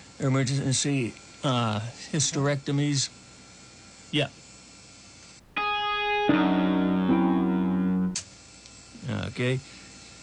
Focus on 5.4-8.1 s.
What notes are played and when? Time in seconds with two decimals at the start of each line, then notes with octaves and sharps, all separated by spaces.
5.58 G#4
6.29 C#2 F#2 D4 D#4
7.09 C4 E4 G5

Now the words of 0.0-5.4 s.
emergency uh, hysterectomies. Yeah.